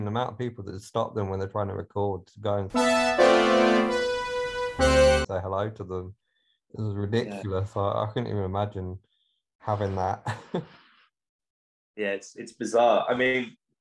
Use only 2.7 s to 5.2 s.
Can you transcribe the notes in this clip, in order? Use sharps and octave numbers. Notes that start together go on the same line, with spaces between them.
B3 E5 A5
A3 B3 C4 F4 C5 D5
B4
D2 C4 G4 C5 F#6 C#7